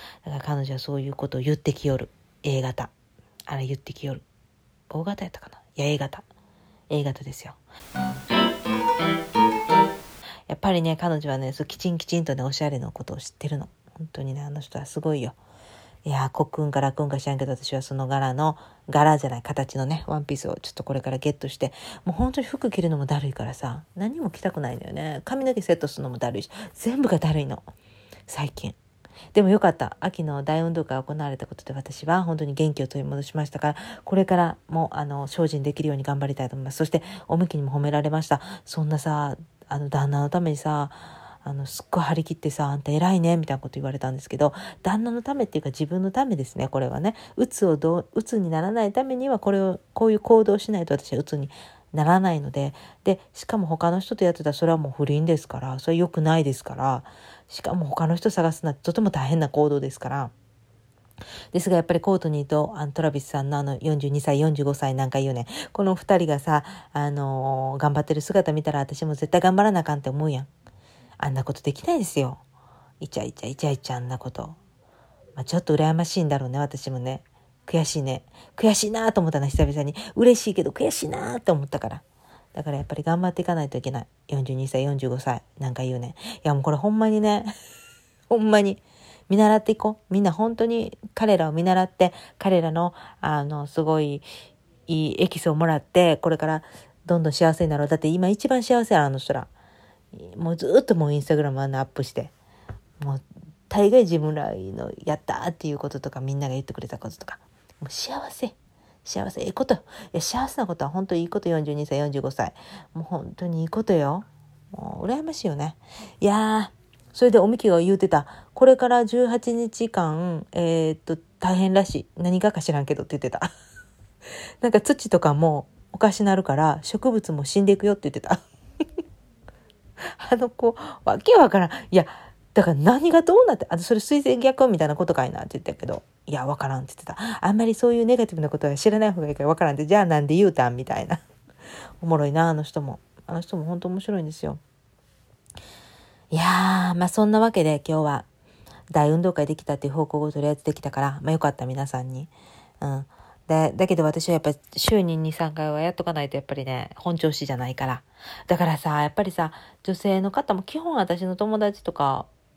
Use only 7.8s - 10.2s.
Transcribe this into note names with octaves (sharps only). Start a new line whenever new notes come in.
C2 F#5
A#2 G3 C4 E4
A2 C5
B4
A#4
B4
E3 G3
A2 A#4
A4
E3 G3 A#4